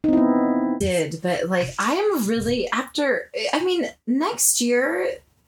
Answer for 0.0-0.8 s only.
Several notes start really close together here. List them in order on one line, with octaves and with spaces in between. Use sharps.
D#4 C4 E4 B3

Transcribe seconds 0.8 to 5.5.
did, but like I am really after I mean, next year